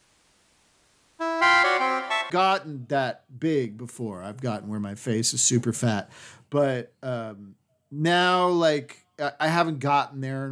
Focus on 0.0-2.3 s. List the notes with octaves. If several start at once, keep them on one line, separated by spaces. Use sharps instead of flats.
E4
F4 F5 G5 B5 C6
F#4 C#5 D5
C4 G5
E5 A5 C#6